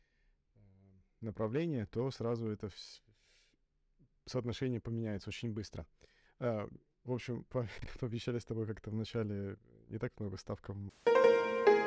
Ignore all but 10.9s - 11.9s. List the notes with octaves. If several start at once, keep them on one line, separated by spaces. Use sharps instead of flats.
A#4
C5
A#4
G#4